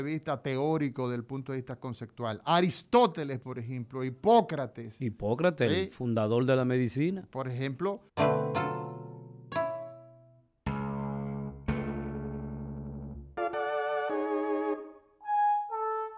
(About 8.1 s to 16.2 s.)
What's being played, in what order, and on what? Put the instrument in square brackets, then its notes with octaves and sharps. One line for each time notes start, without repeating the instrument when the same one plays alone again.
[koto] B2 D3 A3 C4 B4
F#3 F4 A4
E4 C#5
[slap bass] C#2
C#2 A3
[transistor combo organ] F4 A4 D5 F5
A4 D5 F#5
D#4 G#4 C#5
[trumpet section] G#5
A4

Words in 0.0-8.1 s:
vista teórico, del punto de vista conceptual. Aristóteles, por ejemplo, Hipócrates. Hipócrates, el ¿eh? fundador de la medicina. Por ejemplo.